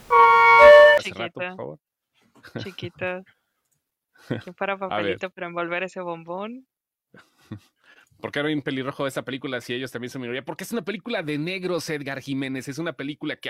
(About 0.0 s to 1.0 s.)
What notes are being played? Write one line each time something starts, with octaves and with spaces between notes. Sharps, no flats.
A#4 C#6
D5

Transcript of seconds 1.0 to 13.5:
hace rato, por favor. Chiquita. Que para papelito para envolver ese bombón. ¿Por qué hay un pelirrojo de esa película si ellos también son minoría? Porque es una película de negros, Edgar Jiménez. Es una película que